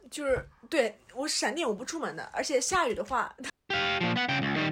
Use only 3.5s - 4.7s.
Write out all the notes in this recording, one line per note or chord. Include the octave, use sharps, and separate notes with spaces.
G4 F5
A#2 F3
B3 F#5
C#3 G5
C#2
D#3 G3